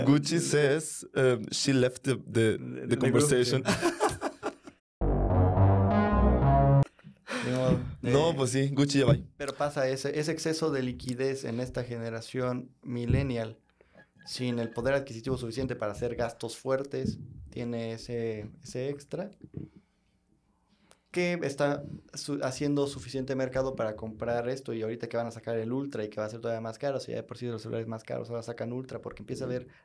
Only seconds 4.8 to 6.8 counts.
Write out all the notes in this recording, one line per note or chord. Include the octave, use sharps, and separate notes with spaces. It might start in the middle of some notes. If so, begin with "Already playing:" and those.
G1
F#2
G2
G#3
B1
C#3